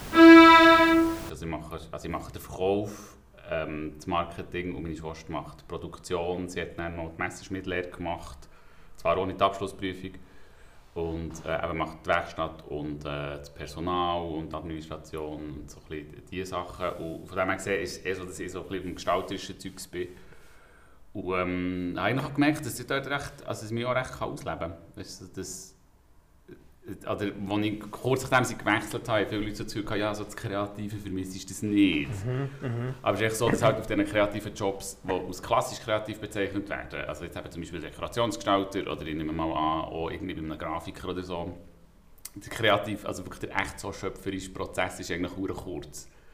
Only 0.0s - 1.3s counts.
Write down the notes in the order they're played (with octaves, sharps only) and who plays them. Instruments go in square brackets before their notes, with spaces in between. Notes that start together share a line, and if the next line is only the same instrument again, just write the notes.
[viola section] E4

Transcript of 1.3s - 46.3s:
Also ich mache, also ich mache den Verkauf, ähm, das Marketing und meine Schwester macht die Produktion. Sie hat dann noch die Messerschmittlehre gemacht, zwar ohne die Abschlussprüfung. Und äh, eben macht die Werkstatt und äh, das Personal und die Administration und so ein diese Sachen. Und von dem her gesehen ist es eher so, dass ich so ein bisschen im gestalterischen Zeugs bin. Und ähm, habe ich gemerkt, dass ich dort recht, also es mich auch recht ausleben kann. Das, das, oder als ich kurz nachdem sie gewechselt habe, viele Leute so zu ja, so das Kreative für mich ist das nicht. Mhm, mh. Aber es ist echt so, dass halt auf diesen kreativen Jobs, die als klassisch kreativ bezeichnet werden, also jetzt eben zum Beispiel Dekorationsgestalter oder ich nehme mal an, auch irgendwie bei einem Grafiker oder so, der kreativ, also wirklich der echt so schöpferische Prozess ist eigentlich nur kurz.